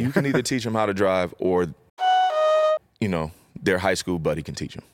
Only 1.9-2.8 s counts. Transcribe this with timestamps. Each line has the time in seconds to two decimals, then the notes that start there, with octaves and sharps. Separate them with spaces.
2.00 F#5
2.33 D#5